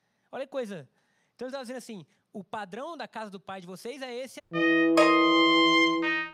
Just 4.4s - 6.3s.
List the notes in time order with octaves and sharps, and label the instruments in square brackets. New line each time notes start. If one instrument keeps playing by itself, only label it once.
[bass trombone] E3 [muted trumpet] D#5
[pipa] A#4 C#5 D#5 [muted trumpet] C6
[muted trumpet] D#4